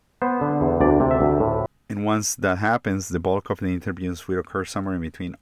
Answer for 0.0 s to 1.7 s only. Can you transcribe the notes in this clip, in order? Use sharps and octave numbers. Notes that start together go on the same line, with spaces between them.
B3 C5
D3
E2
D2 D5
C3
E5
D2
A2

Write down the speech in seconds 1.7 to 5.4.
and once that happens, the bulk of the interviews will occur somewhere in between